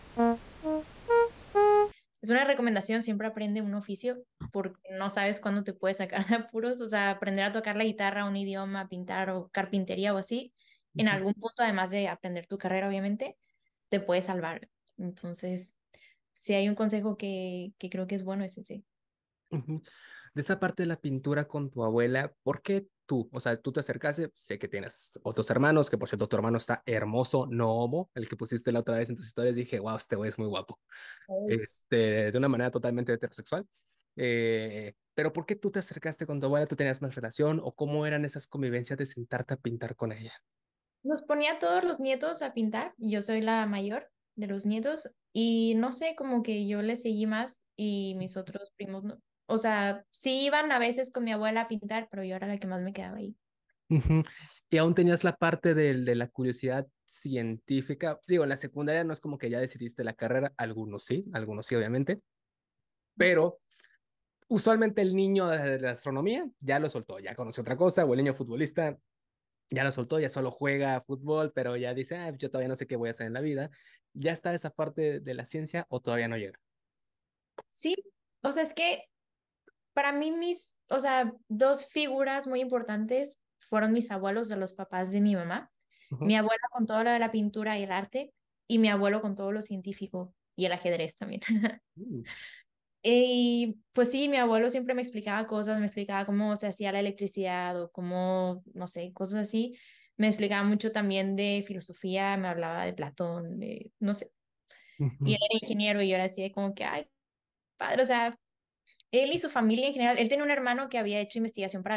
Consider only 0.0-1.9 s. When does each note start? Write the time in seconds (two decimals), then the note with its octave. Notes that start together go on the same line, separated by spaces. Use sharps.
0.18 A#3
0.64 D#4
1.09 A#4
1.55 G#4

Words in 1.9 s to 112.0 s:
es una recomendación, siempre aprende un oficio porque no sabes cuándo te puedes sacar de apuros, o sea, aprender a tocar la guitarra, un idioma, pintar o carpintería o así, en algún punto, además de aprender tu carrera, obviamente, te puede salvar. Entonces, si hay un consejo que, que creo que es bueno, es ese. Ujú. De esa parte de la pintura con tu abuela, ¿por qué tú? O sea, tú te acercaste, sé que tienes otros hermanos, que por cierto, tu hermano está hermoso, no homo, el que pusiste la otra vez en tus historias, dije, wow, este güey es muy guapo. este, de una manera totalmente heterosexual. Eh, pero ¿por qué tú te acercaste con tu abuela? ¿Tú tenías más relación? ¿O cómo eran esas convivencias de sentarte a pintar con ella? Nos ponía a todos los nietos a pintar, yo soy la mayor de los nietos, y no sé, como que yo le seguí más y mis otros primos no. O sea, sí iban a veces con mi abuela a pintar, pero yo era la que más me quedaba ahí. Y aún tenías la parte del- de, la curiosidad científica. Digo, en la secundaria no es como que ya decidiste la carrera, algunos sí, algunos sí, obviamente, pero usualmente el niño de la astronomía ya lo soltó, ya conoció otra cosa, o el niño futbolista ya lo soltó, ya solo juega fútbol, pero ya dice, ah, yo todavía no sé qué voy a hacer en la vida. ¿Ya está esa parte de la ciencia o todavía no llega? Sí, o sea, es que para mí mis, o sea, dos figuras muy importantes fueron mis abuelos de los papás de mi mamá. Mi Ujú. abuela con todo lo de la pintura y el arte, y mi abuelo con todo lo científico y el ajedrez también. Mm, Y pues sí, mi abuelo siempre me explicaba cosas, me explicaba cómo se hacía la electricidad o cómo, no sé, cosas así. Me explicaba mucho también de filosofía, me hablaba de Platón, de, no sé. Y él era ingeniero y yo era así de como que, ay, padre, o sea, él y su familia en general, él tenía un hermano que había hecho investigación para